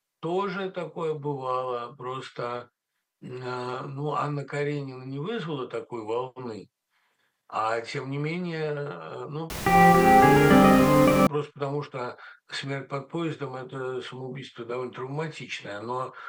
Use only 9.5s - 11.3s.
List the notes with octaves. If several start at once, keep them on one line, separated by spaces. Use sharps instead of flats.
F3 G4
G#3 C4 G4
D3 G#4
A#4
G3 C4 D5
D#5
D3 C5
G3 C4 D5